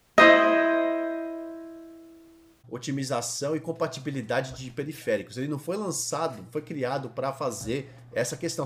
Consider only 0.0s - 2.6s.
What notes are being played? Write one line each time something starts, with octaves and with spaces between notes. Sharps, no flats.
E4 C5 D#5